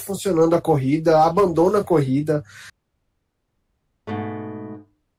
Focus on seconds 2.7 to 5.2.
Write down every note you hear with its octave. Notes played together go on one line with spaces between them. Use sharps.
G#2 B2 A3